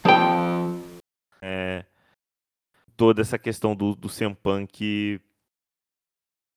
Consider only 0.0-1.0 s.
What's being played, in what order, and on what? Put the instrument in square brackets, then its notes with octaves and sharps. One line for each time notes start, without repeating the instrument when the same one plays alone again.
[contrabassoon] F2 [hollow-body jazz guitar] F3 G5